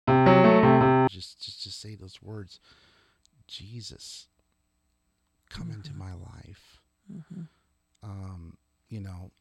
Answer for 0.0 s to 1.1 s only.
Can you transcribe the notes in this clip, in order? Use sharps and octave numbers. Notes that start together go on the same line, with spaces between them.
C3
F#3
A3
C3
C3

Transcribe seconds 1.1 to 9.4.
just just to say those words jesus come into mm-hmm. my life. Mm-hmm. Um you know